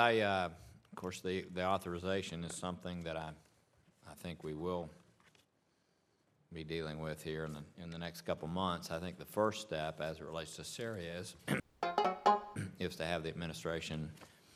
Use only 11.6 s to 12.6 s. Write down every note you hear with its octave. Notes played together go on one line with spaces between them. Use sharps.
F3 F4
G#4
F#3 F#4
G#3 G#4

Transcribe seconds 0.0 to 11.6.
I, uh, of course, the, the authorization is something that I, I think we will be dealing with here in the, in the next couple months. I think the first step, as it relates to Syria, is,